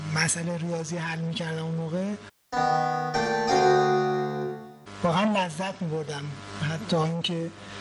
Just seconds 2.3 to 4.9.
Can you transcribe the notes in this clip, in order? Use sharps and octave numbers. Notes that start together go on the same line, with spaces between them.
D#3 B3
A#2 A3 G5
D2 F#4 F5 G5 D#6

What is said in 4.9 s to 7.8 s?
واقعا لذت میبردم. حتی اینکه